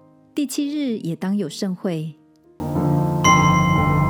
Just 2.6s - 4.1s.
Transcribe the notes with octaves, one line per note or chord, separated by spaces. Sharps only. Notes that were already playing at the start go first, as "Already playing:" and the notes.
Already playing: F2 D3 F3 A#3 D#4
F2 D3 F3 A#3 D#4
G1 F2 D#3 C6 C7
G1 F2 D#3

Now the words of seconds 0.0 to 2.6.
第七日也当有盛会。